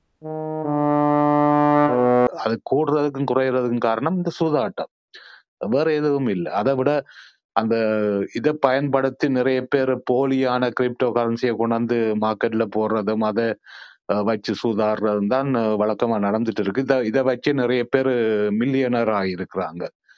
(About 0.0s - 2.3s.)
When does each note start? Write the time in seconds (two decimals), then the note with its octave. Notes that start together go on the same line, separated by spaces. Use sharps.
0.23 D#3
0.65 D3
1.89 B2